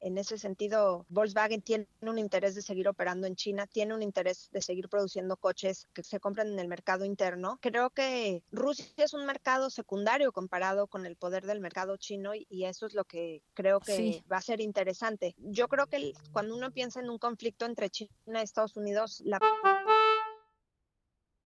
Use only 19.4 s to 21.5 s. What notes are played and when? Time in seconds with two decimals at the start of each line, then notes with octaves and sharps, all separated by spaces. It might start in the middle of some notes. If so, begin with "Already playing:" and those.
19.42 A4
19.64 G4
19.88 A4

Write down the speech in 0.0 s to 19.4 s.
En ese sentido, Volkswagen tiene un interés de seguir operando en China, tiene un interés de seguir produciendo coches que se compran en el mercado interno. Creo que Rusia es un mercado secundario comparado con el poder del mercado chino y eso es lo que creo que va a ser interesante. Yo creo que cuando uno piensa en un conflicto entre China y Estados Unidos, la